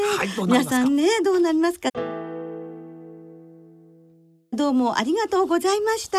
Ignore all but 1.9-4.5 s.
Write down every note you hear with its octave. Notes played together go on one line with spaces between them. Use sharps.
E3 A3 B3 G4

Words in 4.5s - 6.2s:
どうもありがとうございました。